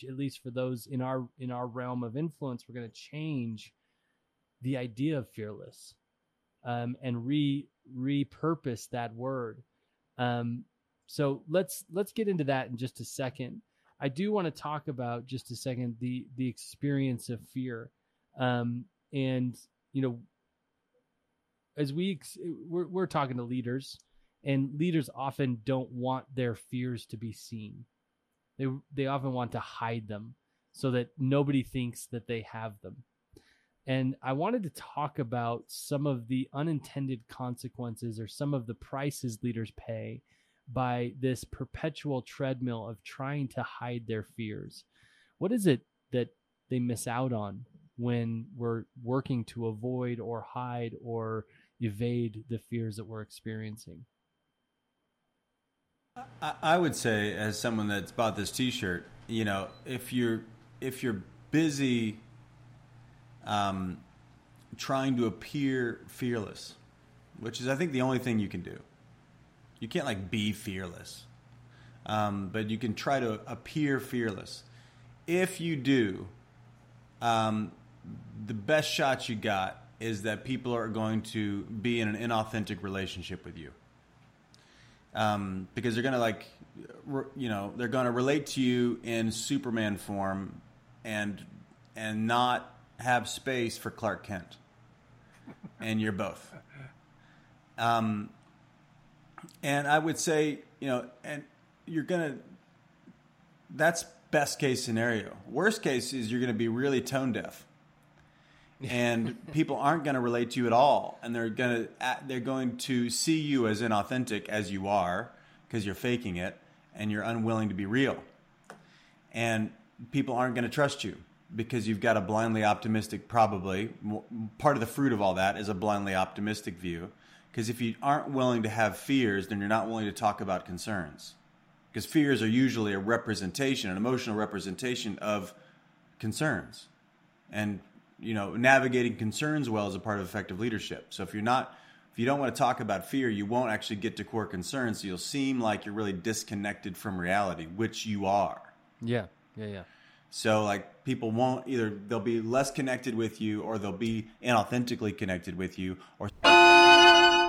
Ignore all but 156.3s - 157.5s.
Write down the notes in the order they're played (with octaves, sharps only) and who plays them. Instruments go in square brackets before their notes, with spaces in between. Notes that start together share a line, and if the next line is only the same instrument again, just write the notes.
[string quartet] F4 A5 D#6 F#6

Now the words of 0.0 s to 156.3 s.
at least for those in our in our realm of influence, we're going to change the idea of fearless um, and re repurpose that word um, so let's let's get into that in just a second. I do want to talk about just a second the the experience of fear, um, and you know, as we we're, we're talking to leaders, and leaders often don't want their fears to be seen. They they often want to hide them so that nobody thinks that they have them. And I wanted to talk about some of the unintended consequences or some of the prices leaders pay by this perpetual treadmill of trying to hide their fears. What is it that they miss out on when we're working to avoid or hide or evade the fears that we're experiencing? I would say, as someone that's bought this T-shirt, you know, if you're if you're busy um, trying to appear fearless, which is, I think, the only thing you can do. You can't like be fearless, um, but you can try to appear fearless. If you do, um, the best shot you got is that people are going to be in an inauthentic relationship with you. Um, because they're going to like, you know, they're going to relate to you in Superman form, and and not have space for Clark Kent, and you're both. Um, and I would say, you know, and you're gonna. That's best case scenario. Worst case is you're going to be really tone deaf, and people aren't going to relate to you at all, and they're going to they're going to see you as inauthentic as you are because you're faking it and you're unwilling to be real, and people aren't going to trust you because you've got a blindly optimistic, probably part of the fruit of all that is a blindly optimistic view Because if you aren't willing to have fears, then you're not willing to talk about concerns. Because fears are usually a representation, an emotional representation of concerns. And, you know, navigating concerns well is a part of effective leadership. So if you're not, if you don't want to talk about fear, you won't actually get to core concerns. So you'll seem like you're really disconnected from reality, which you are. Yeah. Yeah. Yeah. So like people won't either they'll be less connected with you or they'll be inauthentically connected with you or